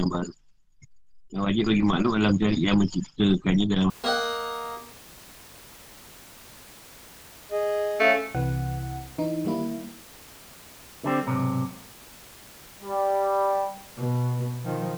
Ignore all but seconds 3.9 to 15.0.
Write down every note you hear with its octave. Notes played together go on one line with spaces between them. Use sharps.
A#3 D#5 F#5
G#4 D#5
A3 C#4 F5
C2 C3 E3 F#5
E3 D#4
D#3 G3 A#3 E4
D3 G3 C4
B1 G#2 C3
G3
B2
D#3 F3